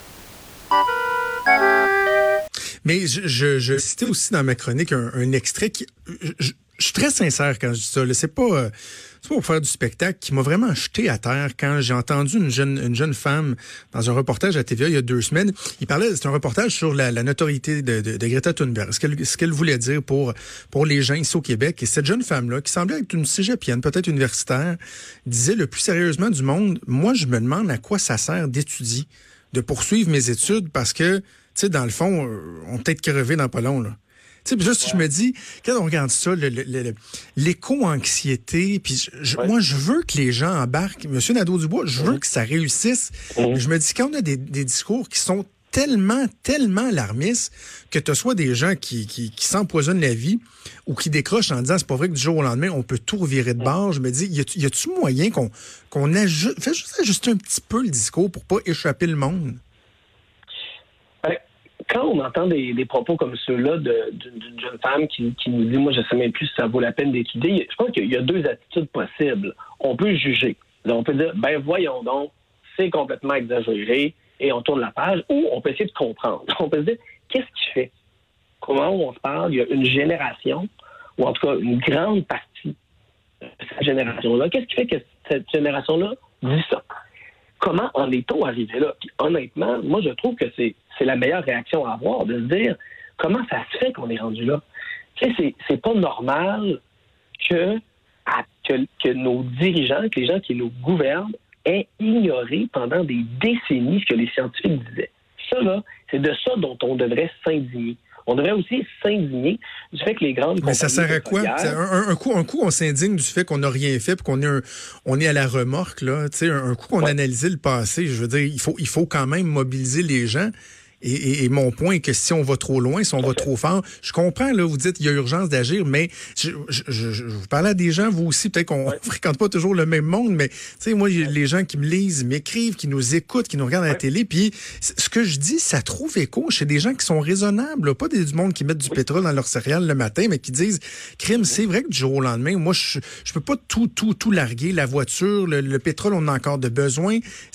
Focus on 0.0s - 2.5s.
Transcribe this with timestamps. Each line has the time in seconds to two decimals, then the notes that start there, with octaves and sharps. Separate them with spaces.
0.71 D4 G4 B5
0.87 A#4 B4
1.46 A3 C#4 F#5 G#6
1.60 G4
2.06 D#5 G5